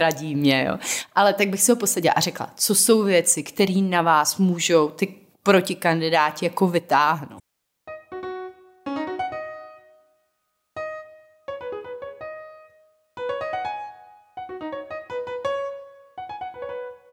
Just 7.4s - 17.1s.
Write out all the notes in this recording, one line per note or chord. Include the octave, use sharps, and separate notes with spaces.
D#5
F#4
F#4
C#4
D#4
F#4
F#5
D#5
D#5
C#5
B4
G#4
B4
C#5
D#5
B4
C#5
D#5
F#5
G#5
F#5
F#4
D#4
C#5
D#5
B4
B4
C#5
F#5
G#5
F#5
B4
C#5
B4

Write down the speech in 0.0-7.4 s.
radí mě, jo, ale tak bych si ho posadila a řekla, co jsou věci, které na vás můžou ty protikandidáti jako vytáhnout.